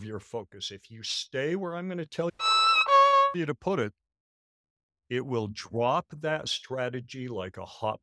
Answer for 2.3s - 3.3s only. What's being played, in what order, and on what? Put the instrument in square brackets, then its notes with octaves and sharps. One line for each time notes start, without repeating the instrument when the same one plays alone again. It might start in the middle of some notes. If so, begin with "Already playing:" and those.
[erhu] E6
C#5